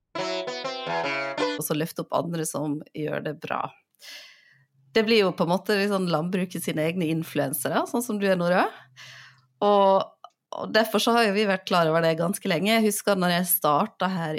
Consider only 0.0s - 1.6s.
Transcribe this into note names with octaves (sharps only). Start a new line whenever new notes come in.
F#3 E4
B3
C4
E2
C#3 E4
D4 F4 B4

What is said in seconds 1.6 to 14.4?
oss å løfte opp andre som gjør det bra. Det blir jo på en måte liksom landbruket sine egne influensere, sånn som du er, Nora. Og, og, derfor så har jo vi vært klar over det ganske lenge. Jeg husker når jeg starta her